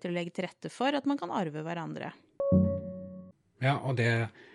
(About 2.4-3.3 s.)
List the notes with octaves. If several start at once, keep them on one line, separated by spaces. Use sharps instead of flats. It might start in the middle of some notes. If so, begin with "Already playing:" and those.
Already playing: C#5
F#2 D#3 F#3 A3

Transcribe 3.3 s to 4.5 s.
Ja, og det